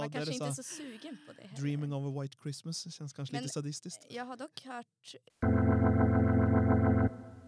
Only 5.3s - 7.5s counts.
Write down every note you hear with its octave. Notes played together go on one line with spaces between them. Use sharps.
F2 A2 A3 B3 C4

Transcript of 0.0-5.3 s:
Man kanske inte är så sugen på det heller. Dreaming of a white Christmas känns kanske men lite sadistiskt. Jag har dock hört